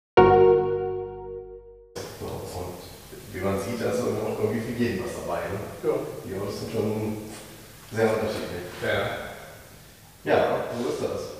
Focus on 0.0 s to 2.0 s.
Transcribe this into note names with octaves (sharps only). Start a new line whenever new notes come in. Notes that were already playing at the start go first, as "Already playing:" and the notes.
G1 F#4 A#4